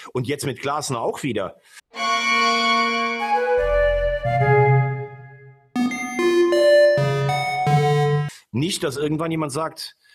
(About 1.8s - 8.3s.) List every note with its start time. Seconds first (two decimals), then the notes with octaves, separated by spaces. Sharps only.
1.96 A#3 F5 C#6 F#6 D7
3.20 G#5
3.34 B4
3.57 F1 D5
4.25 B2 F5
4.40 C3 G#4
5.76 B3
5.91 C7
6.19 F4
6.52 D5
6.97 C#3
7.29 F#5
7.67 D3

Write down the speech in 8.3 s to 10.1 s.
Nicht, dass irgendwann jemand sagt,